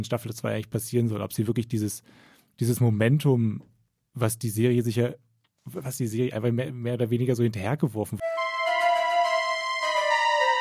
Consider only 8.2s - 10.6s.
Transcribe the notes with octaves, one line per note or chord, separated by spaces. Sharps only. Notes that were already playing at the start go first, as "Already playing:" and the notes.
Already playing: E5
C6
F5 B5
F5
E5
F5
E5 C6
D#5 B5
D5
A#5
C5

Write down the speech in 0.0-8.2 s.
in Staffel 2 eigentlich passieren soll. Ob sie wirklich dieses, dieses Momentum, was die Serie sicher, was die Serie einfach mehr, mehr oder weniger so hinterhergeworfen